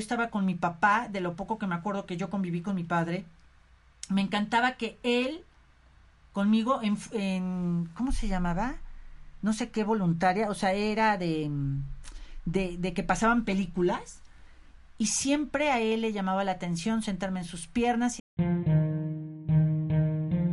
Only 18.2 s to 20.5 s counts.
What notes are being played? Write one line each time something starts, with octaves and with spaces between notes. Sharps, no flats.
F3
D#3
D#3
D#3
F3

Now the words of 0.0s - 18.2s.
estaba con mi papá, de lo poco que me acuerdo que yo conviví con mi padre. Me encantaba que él, conmigo, en, ¿cómo se llamaba? No sé qué voluntaria, o sea, era de, de que pasaban películas y siempre a él le llamaba la atención sentarme en sus piernas